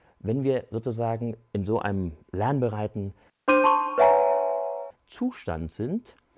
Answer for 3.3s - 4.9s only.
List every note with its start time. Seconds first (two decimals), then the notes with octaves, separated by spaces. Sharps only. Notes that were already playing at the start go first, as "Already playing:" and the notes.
3.48 D4 C5 C6 D6 G6 D#7
3.64 A5 C6 C#6
3.98 B4 C#5 E5 F#5 G#5 A#5